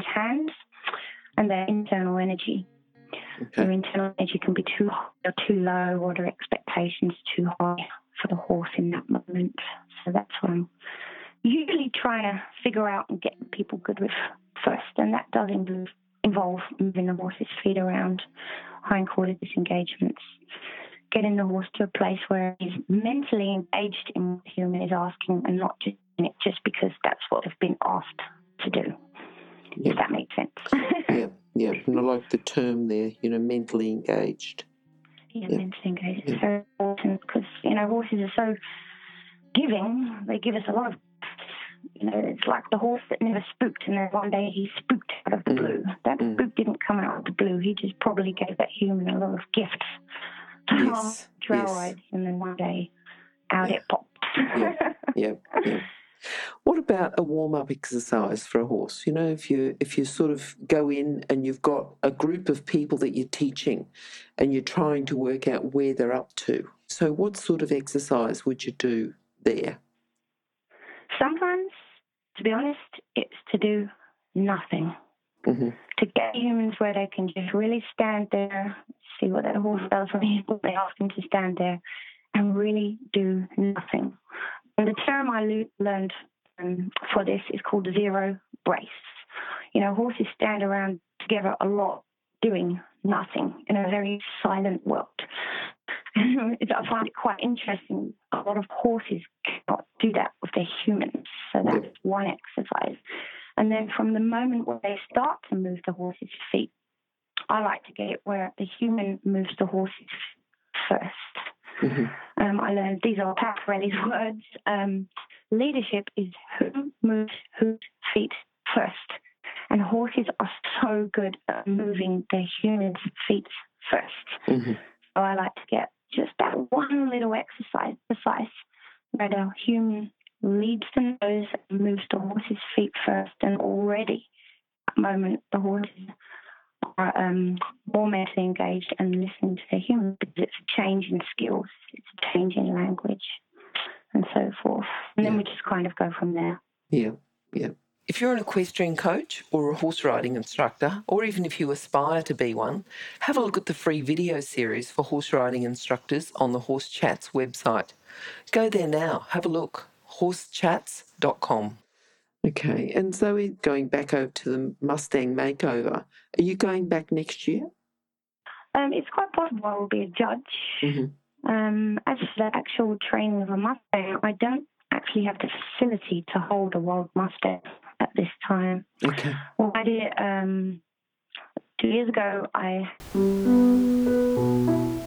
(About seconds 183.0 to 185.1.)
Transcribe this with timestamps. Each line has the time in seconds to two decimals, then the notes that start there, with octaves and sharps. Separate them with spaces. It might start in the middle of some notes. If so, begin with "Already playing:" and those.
183.14 G3
183.45 B3
183.75 B3
184.06 B4
184.37 B2
184.67 E4